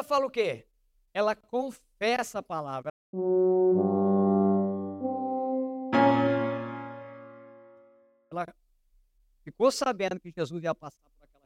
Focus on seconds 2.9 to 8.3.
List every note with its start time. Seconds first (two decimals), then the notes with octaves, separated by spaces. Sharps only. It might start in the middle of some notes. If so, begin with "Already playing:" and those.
3.14 F#3
3.75 G2
5.01 C4
5.93 A#2 C#4 G#5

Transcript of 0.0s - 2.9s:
fala o quê? Ela confessa a palavra.